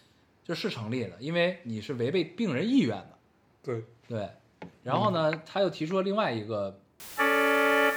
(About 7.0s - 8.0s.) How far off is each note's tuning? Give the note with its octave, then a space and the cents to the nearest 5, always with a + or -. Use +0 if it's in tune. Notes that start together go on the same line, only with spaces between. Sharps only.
C#4 +20 A4 +0 D5 +15